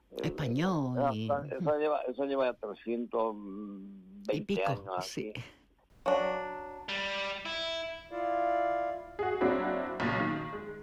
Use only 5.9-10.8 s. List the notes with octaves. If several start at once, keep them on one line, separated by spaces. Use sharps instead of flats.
F#3 D4
G3
E4
E4 F4 D5 F5
F#4 G#4
F#3 A#3 C4 D4 E4 F#4
B1 A#2 C#3
D#3
G#3